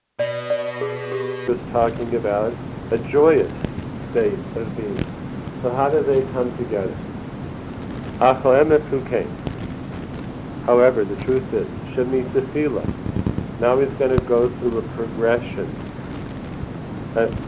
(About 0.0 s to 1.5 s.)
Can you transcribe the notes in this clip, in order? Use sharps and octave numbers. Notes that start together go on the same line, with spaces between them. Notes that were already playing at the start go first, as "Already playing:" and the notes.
B2 D5
D5
G#4
G4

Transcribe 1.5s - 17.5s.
is talking about a joyous state of being. So how do they come together? However, the truth is, Shemi Tefillah. Now he's going to go through a progression. At,